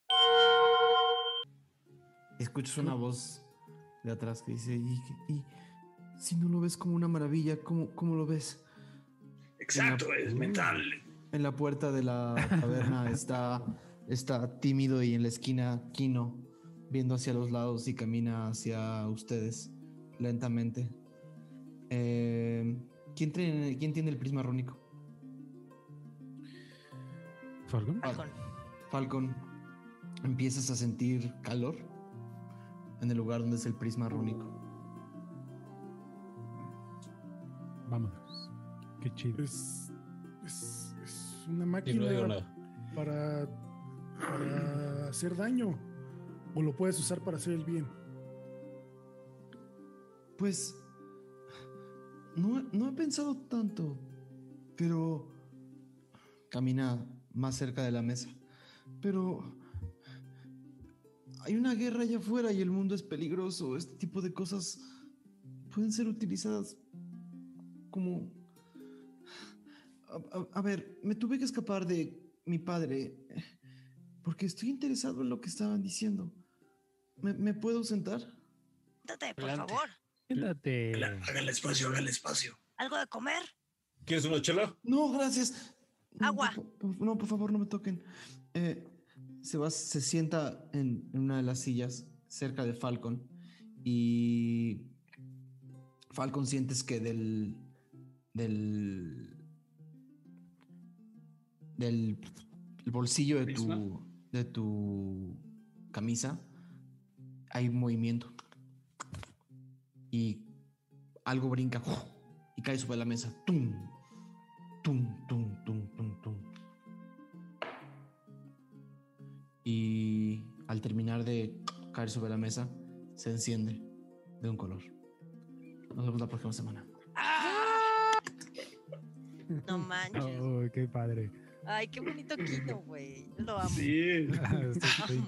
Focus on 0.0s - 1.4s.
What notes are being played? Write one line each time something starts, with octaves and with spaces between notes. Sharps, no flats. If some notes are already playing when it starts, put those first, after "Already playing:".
A#4 F#5 C6 G7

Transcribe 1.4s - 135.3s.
Escuchas una voz de atrás que dice, y, y si no lo ves como una maravilla, ¿cómo, cómo lo ves? Exacto, es mental. En la puerta de la taberna está, está tímido y en la esquina Kino, viendo hacia los lados y camina hacia ustedes lentamente. Eh, ¿quién, tiene, ¿Quién tiene el prisma rúnico? Falcon. Falcon. Falcon, empiezas a sentir calor en el lugar donde es el prisma rúnico. Vámonos. Qué chido. es, es, es una Y no máquina digo nada. para, para hacer daño. O lo puedes usar para hacer el bien. Pues no, no he pensado tanto, pero camina más cerca de la mesa. Pero hay una guerra allá afuera y el mundo es peligroso. Este tipo de cosas pueden ser utilizadas como... A, a- a ver, me tuve que escapar de mi padre porque estoy interesado en lo que estaban diciendo. ¿Me, me puedo sentar? Date, por Adelante. favor. Quédate. Háganle espacio, háganle espacio. ¿Algo de comer? ¿Quieres una chela? No, gracias. No, Agua. por, por- no, por favor, no me toquen. Eh, se va, se sienta en, en una de las sillas cerca de Falcon y Falcon sientes que del del del el bolsillo de tu de tu camisa hay movimiento y algo brinca y cae sobre la mesa. ¡Tum! tum, tum, tum, tum, tum. Y al terminar de caer sobre la mesa, se enciende de un color. Nos vemos la próxima semana. No manches. Oh, qué padre. Ay, qué bonito Kino, güey. Lo amo. Sí. Está está bien Amo.